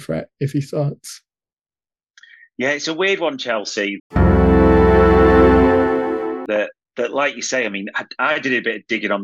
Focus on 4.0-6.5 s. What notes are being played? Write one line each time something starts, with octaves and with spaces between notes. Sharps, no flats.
C2 F2 C4 E4 F#4 A4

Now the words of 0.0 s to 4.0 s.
threat if he starts. Yeah, it's a weird one, Chelsea.